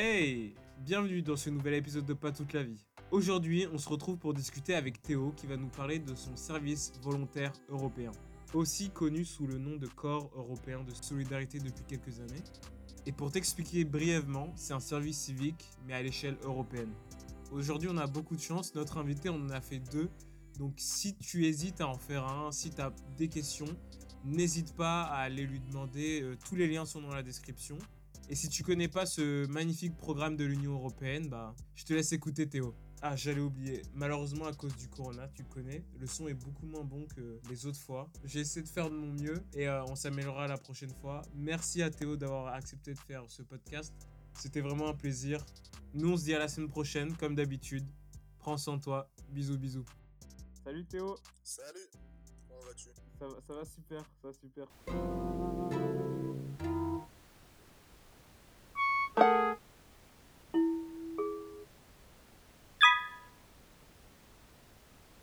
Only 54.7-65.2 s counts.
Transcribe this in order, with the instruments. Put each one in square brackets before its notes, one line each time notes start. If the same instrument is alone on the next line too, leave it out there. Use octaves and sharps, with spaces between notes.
[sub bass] G1 [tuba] C2 [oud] F#2 B3 C5 [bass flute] F3
[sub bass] C#3 [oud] E4 F#4 A4
[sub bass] F2 [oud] D#3 F4 [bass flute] E4
[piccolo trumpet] C#6
[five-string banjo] A3 A#4 F#5 [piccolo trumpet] G#4
[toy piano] E4
G#4
[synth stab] B5 D#6 G#6 A6